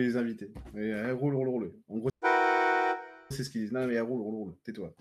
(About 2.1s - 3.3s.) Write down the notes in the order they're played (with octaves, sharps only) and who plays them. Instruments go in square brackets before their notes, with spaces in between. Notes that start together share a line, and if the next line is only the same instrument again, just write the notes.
[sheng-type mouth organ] E4 F#4 A#4 B4 F#5 G5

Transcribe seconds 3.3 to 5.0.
c'est ce qu'ils disent. Non, mais roule, roule, roule. Tais-toi.